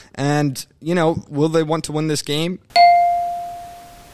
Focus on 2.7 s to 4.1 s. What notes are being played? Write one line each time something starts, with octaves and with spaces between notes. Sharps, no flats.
F5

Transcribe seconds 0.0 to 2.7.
And you know, will they want to win this game?